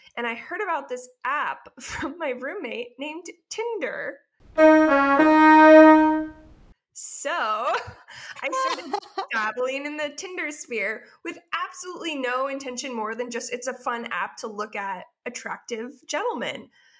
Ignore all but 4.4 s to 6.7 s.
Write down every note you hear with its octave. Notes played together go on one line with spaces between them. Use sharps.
D#4
C#4
D#4